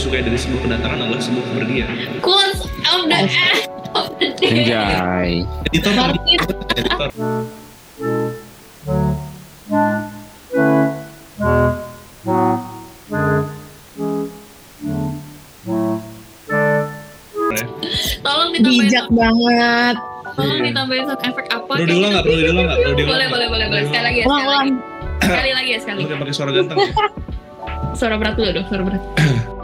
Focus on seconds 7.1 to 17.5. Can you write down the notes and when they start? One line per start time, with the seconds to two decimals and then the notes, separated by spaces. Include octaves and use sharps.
7.12 B2 A3 D4 A4
7.97 B2 G#3 C#4 E4 A4
8.82 D2 D3 F#3
9.68 A2 G#3 D4
10.53 D3 A3 C#4 E4 B4
11.38 E2 B2 G#3
12.23 A2 F#3 B3 F#4
13.09 F#2 D3 G#3 D4 G#4
13.94 E3 G#3 C#4 G#4
14.79 E2 D3 F#3 A3 D4
15.64 A2 F#3 A3 E4
16.50 D3 G#3 D4 A4 D5
17.35 E4 G#4